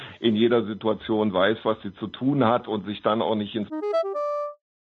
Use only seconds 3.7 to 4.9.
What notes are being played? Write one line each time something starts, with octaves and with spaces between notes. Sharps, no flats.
D#4
G#4
E5
G4
D5